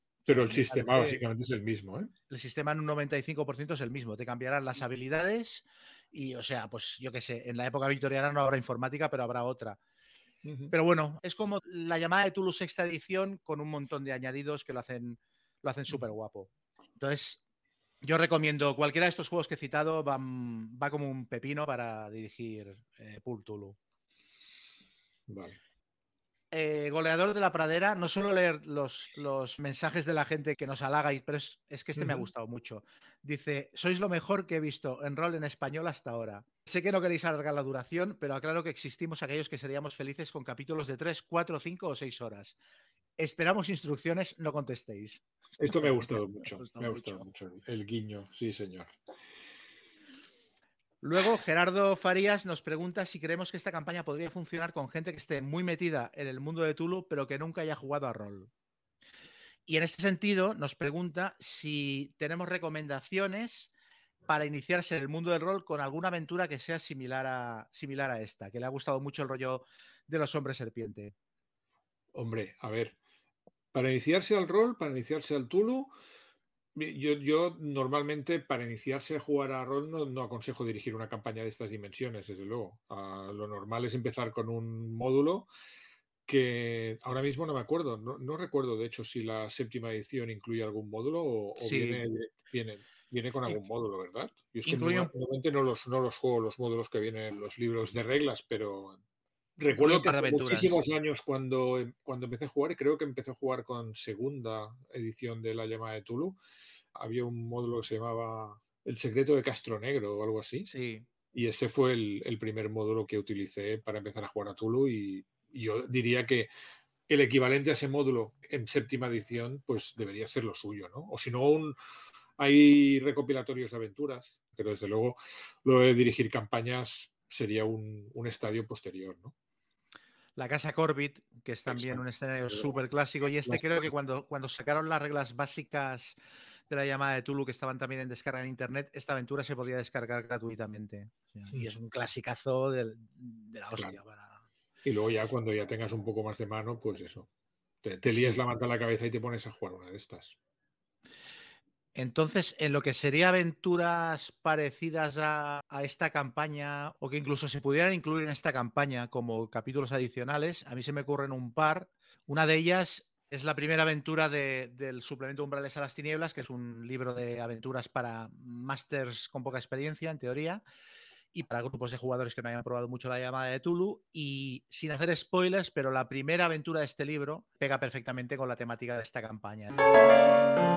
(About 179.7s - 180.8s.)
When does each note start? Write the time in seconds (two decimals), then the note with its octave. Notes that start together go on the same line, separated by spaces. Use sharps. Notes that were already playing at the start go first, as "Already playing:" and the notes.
Already playing: C#3
179.78 A4 C#5
179.94 A#3 C#5 E5
180.10 D5 F5
180.26 C#3
180.57 F3